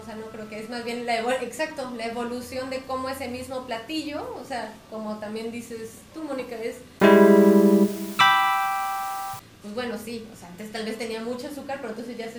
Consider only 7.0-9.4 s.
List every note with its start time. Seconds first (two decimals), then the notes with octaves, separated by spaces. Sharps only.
7.01 G3 G#3 E4
8.19 G5 B5 D6 E6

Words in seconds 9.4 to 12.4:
pues bueno, sí, o sea, antes tal vez tenía mucho azúcar, pero entonces ya se